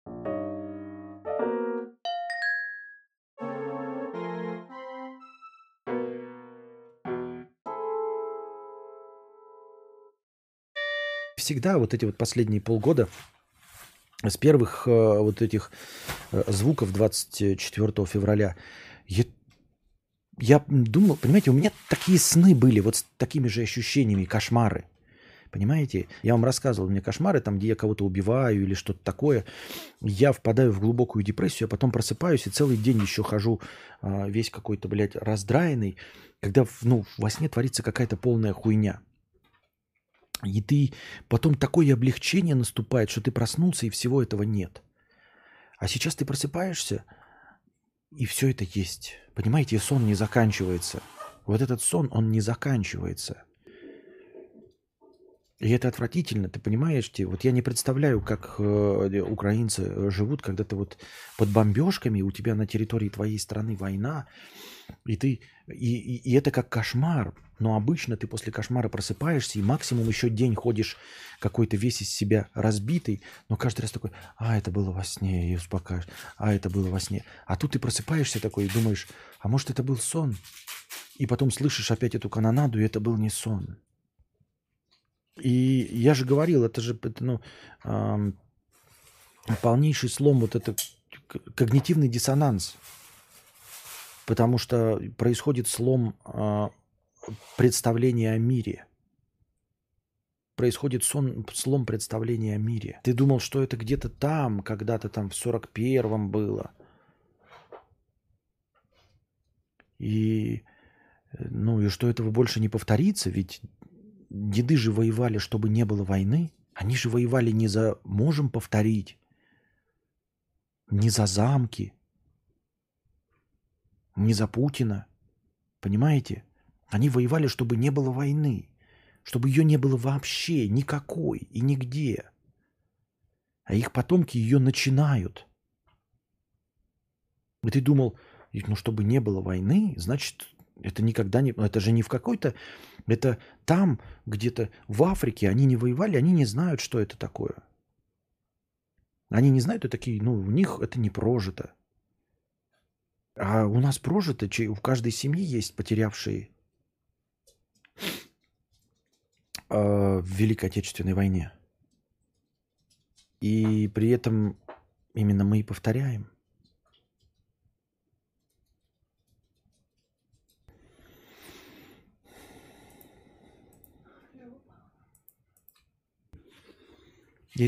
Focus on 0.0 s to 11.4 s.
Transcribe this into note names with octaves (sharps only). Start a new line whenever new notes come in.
A#1
G2 D#4 C#5 D#5
A4 D5 D#5 F5
A#3 B3 F#4 A#4 C5
F5
A#6
G#6
C#3 A#3 C4 A4 C#5
F3 A3 A#4 G#5 C6 A#6
C4 B5 C6
E6
B2 A#3 B3
E2 B2
E4 G#4 A4 C5
D5 A#6